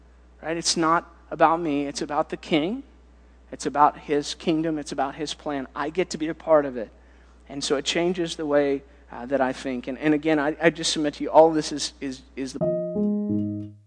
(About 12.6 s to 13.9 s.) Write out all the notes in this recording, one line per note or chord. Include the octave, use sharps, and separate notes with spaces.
F3 D#5
G#3
G#2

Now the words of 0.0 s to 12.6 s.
right? It's not about me. It's about the king. It's about his kingdom. It's about his plan. I get to be a part of it. And so it changes the way uh, that I think. And, and again, I, I just submit to you, all this is, is, is the